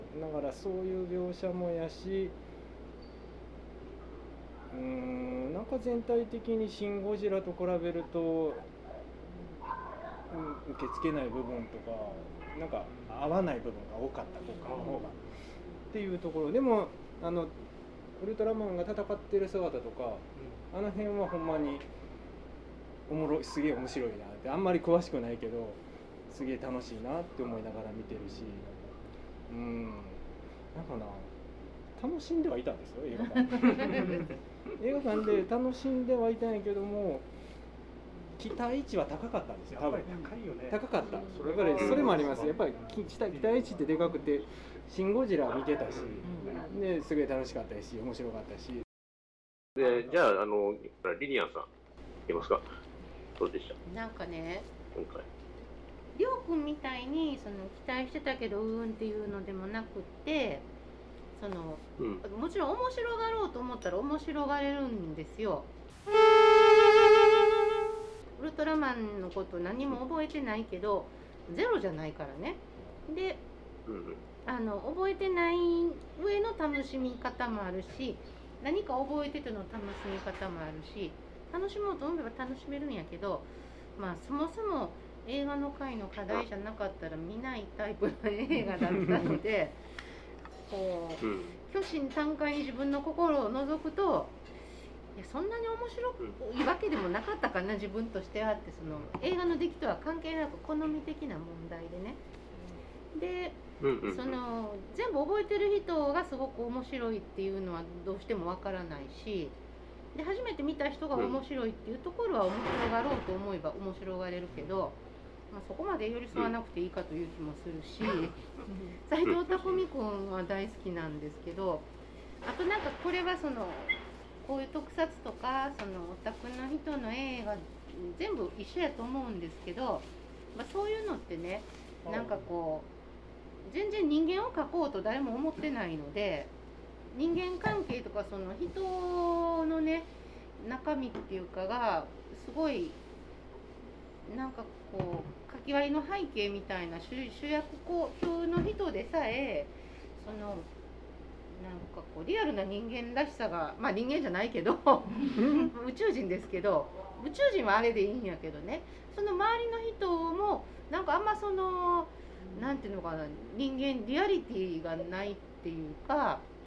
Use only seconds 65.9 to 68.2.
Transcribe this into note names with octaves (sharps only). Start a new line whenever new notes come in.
G#4 A4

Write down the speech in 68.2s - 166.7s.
ウルトラマンのこと何も覚えてないけどゼロじゃないからねでうんうん。あの覚えてない上の楽しみ方もあるし何か覚えてての楽しみ方もあるし楽しもうと思えば楽しめるんやけどまあそもそも映画の回の課題じゃなかったら見ないタイプの映画だったのでこううん。虚心坦懐に自分の心を覗くといやそんなに面白いわけでもなかったかな自分としてはってその映画の出来とは関係なく好み的な問題でね。で。その全部覚えてる人がすごく面白いっていうのはどうしてもわからないしで初めて見た人が面白いっていうところは面白がろうと思えば面白がれるけど、まあ、そこまで寄り添わなくていいかという気もするし斎藤匠君は大好きなんですけどあとなんかこれはそのこういう特撮とかそのオタクの人の映画全部一緒やと思うんですけど、まあ、そういうのってねなんかこう全然人間を描こうと誰も思ってないので人間関係とかその人のね中身っていうかがすごいなんかこう書き割りの背景みたいな主主役級の人でさえそのなんかこうリアルな人間らしさがまあ人間じゃないけど宇宙人ですけど宇宙人はあれでいいんやけどね。その周りの人もなんかあんまそのなんていうのかな人間リアリティがないっていうか